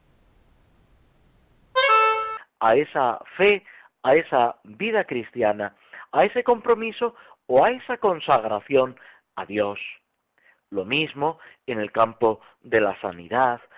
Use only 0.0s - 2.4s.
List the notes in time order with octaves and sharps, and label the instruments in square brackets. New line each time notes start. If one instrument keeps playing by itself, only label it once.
[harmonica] C5
C#5
A4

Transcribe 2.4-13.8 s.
a esa fe, a esa vida cristiana, a ese compromiso o a esa consagración a Dios. Lo mismo en el campo de la sanidad,